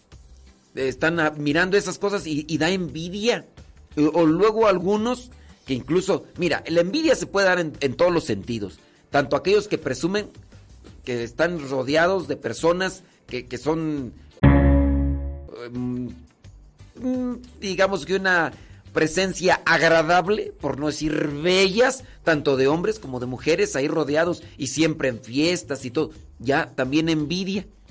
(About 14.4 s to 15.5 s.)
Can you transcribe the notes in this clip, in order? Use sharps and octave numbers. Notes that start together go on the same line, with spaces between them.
C#2 C#3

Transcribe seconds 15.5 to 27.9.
um, digamos que una presencia agradable, por no decir bellas, tanto de hombres como de mujeres, ahí rodeados y siempre en fiestas y todo. Ya también envidia.